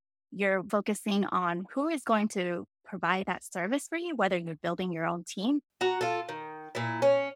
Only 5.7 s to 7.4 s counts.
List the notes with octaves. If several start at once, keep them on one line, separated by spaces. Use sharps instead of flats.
F#4 A#5
F4 A4
D#3
A#2 E4
C#4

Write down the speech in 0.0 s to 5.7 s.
you're focusing on who is going to provide that service for you, whether you're building your own team.